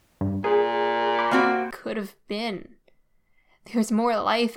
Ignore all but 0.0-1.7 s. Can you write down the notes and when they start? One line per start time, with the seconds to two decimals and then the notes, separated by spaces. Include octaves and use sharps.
0.21 G2
0.44 A#2 G#4 A#4
1.19 B5 D6
1.31 A#3 C4 F#4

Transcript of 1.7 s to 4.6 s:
could have been. There's more life